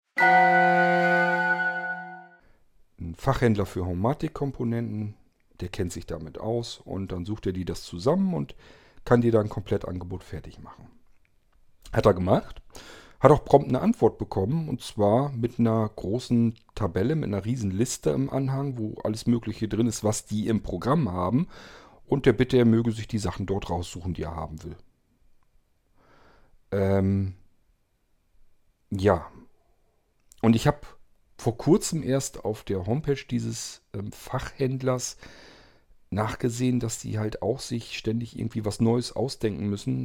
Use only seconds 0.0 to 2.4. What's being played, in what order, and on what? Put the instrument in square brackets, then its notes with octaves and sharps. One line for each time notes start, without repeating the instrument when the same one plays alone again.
[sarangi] F3 [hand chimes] F#5 A#5 B6 [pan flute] F#6